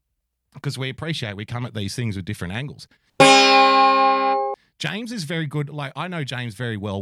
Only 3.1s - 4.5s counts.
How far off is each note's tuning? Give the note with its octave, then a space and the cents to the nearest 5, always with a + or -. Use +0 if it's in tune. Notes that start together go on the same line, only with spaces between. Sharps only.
G#3 -45 C4 +45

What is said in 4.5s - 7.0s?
James is very good. Like I know James very well.